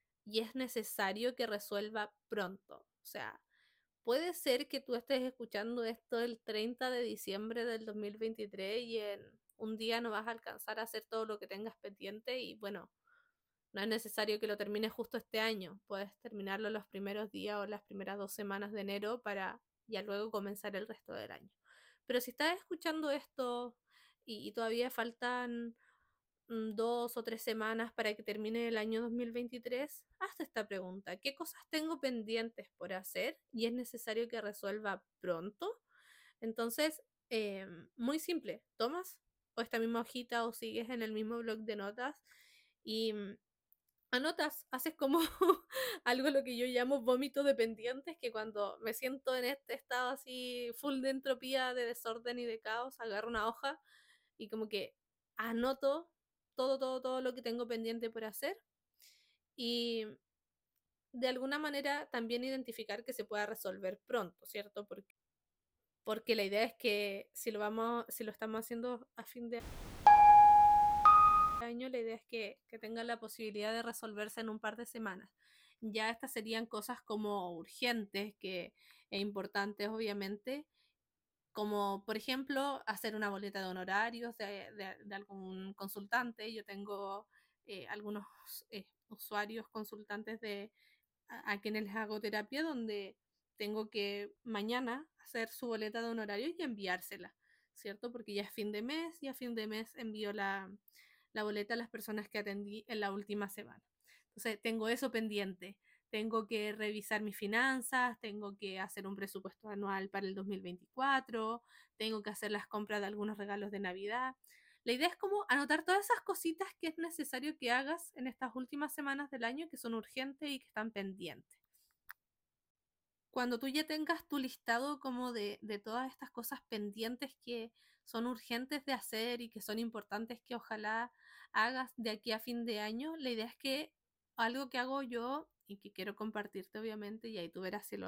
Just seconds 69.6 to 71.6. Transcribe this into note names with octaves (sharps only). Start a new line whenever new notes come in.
G#5
D#6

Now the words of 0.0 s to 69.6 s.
y es necesario que resuelva pronto. O sea, puede ser que tú estés escuchando esto el 30 de diciembre del 2023 y en un día no vas a alcanzar a hacer todo lo que tengas pendiente y bueno, no es necesario que lo termines justo este año. Puedes terminarlo los primeros días o las primeras dos semanas de enero para ya luego comenzar el resto del año. Pero si estás escuchando esto y, todavía faltan dos o tres semanas para que termine el año 2023, hazte esta pregunta. ¿Qué cosas tengo pendientes por hacer y es necesario que resuelva pronto? Entonces, em, muy simple, tomas o esta misma hojita o sigues en el mismo blog de notas y mm, anotas, haces como algo lo que yo llamo vómito de pendientes, que cuando me siento en este estado así full de entropía, de desorden y de caos, agarro una hoja y como que anoto todo, todo, todo lo que tengo pendiente por hacer y de alguna manera también identificar que se pueda resolver pronto, ¿cierto? Porque, porque la idea es que si lo, vamos, si lo estamos haciendo a fin de